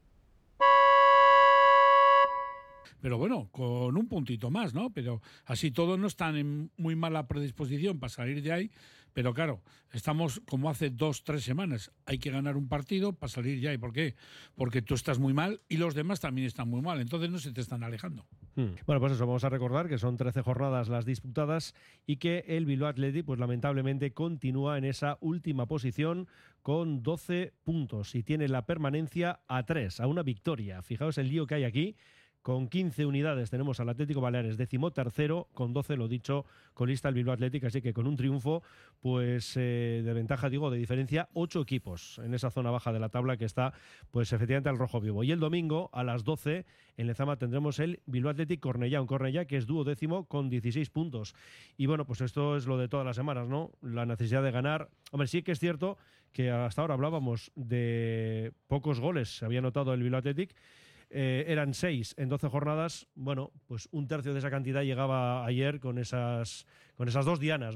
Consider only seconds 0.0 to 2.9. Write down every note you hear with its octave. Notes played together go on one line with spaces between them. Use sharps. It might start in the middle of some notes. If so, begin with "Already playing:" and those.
C#5 B5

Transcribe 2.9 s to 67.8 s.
pero bueno, con un puntito más, ¿no? Pero así todos no están en muy mala predisposición para salir de ahí, pero claro, estamos como hace dos, tres semanas, hay que ganar un partido para salir de ahí. ¿Por qué? Porque tú estás muy mal y los demás también están muy mal, entonces no se te están alejando. Mm. Bueno, pues eso, vamos a recordar que son 13 jornadas las disputadas y que el Bilbao Athletic, pues lamentablemente continúa en esa última posición con 12 puntos y tiene la permanencia a 3, a una victoria. Fijaos el lío que hay aquí. Con 15 unidades tenemos al Atlético Baleares décimo tercero, con 12, lo dicho, colista el Bilbao Athletic, así que con un triunfo, pues eh, de ventaja, digo, de diferencia, ocho equipos en esa zona baja de la tabla que está, pues efectivamente al rojo vivo. Y el domingo, a las 12, en Lezama tendremos el Bilbao Athletic Cornellá, un Cornellá que es duodécimo con 16 puntos. Y bueno, pues esto es lo de todas las semanas, ¿no? La necesidad de ganar. Hombre, sí que es cierto que hasta ahora hablábamos de pocos goles, se había notado el Bilbao Athletic. Eh, eran seis en 12 jornadas. Bueno, pues un tercio de esa cantidad llegaba ayer con esas, con esas dos dianas,